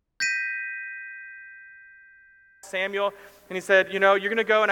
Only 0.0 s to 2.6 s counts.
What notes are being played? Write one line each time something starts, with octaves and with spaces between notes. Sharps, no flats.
G6 A#6 B6 D#7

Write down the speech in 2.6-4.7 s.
Samuel, and he said, You know, you're going to go and